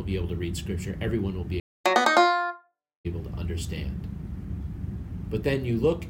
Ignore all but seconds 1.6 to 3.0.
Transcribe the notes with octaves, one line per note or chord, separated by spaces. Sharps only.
F#3
B3
D#4
F4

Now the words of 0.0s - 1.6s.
be able to read Scripture, everyone will be